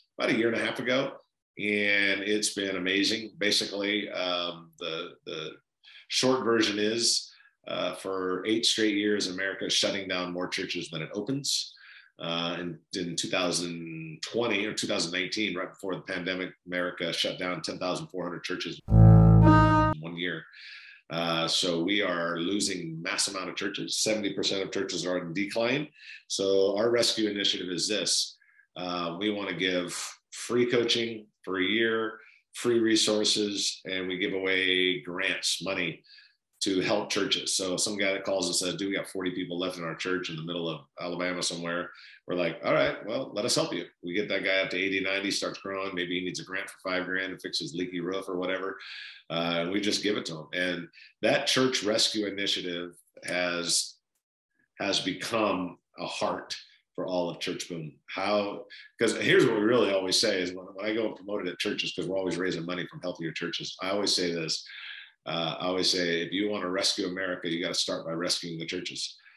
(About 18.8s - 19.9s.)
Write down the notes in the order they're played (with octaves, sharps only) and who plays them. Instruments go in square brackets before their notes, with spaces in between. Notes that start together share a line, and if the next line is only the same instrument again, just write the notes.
[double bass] A1
D#4